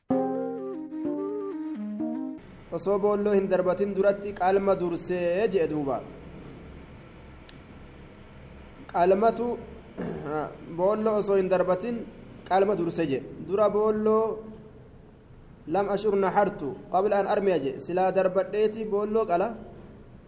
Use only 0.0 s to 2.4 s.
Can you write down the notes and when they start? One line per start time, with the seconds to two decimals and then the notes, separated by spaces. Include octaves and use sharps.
0.10 C4 G#4
0.35 A#4
0.58 G4
0.74 D#4
0.90 D#4
1.05 D4 F4
1.16 G4
1.29 G#4
1.41 G4
1.52 D#4
1.76 G#3
1.99 A#3 D#4
2.15 C4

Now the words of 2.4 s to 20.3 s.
osoo boolloo hin darbatin duratti qalma dursee jee duuba qalmatu boolloo osoo hin darbatin qalma dursee jee dura boolloo lam ashur nahartu qabla an armiya jee silaa darbadheeti boolloo qala